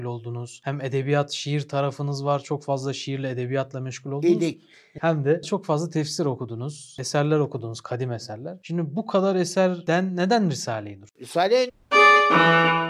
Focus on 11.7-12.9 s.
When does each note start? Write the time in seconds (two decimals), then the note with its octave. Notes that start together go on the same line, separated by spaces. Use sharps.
11.92 G#4 D5
12.30 E3